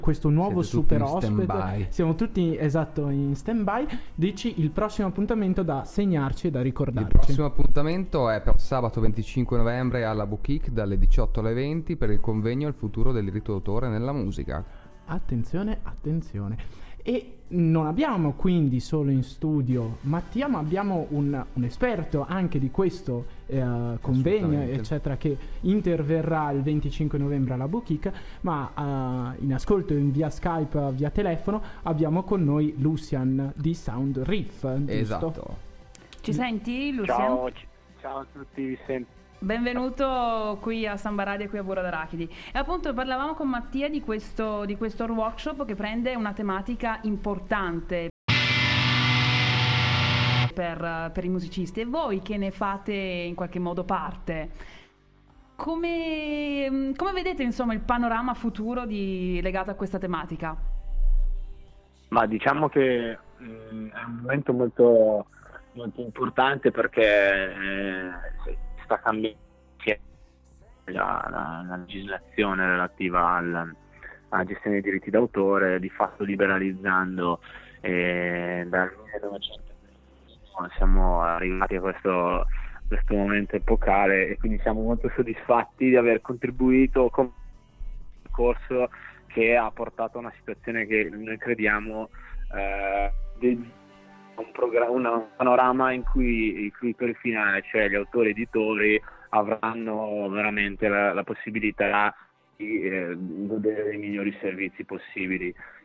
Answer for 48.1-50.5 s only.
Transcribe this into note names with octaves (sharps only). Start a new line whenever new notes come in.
B2 D4